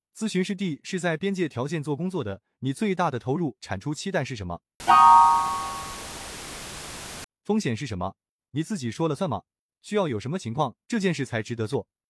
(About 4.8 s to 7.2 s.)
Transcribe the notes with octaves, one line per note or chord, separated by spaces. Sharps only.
F#5 G5 A#5 C#6 D#6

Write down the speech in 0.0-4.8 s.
咨询师 D 是在边界条件做工作的，你最大的投入产出期待是什么？